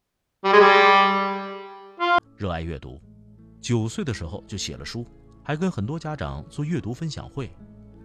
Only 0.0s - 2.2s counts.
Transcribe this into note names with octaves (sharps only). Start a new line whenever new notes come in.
G3
G#3
G3
F4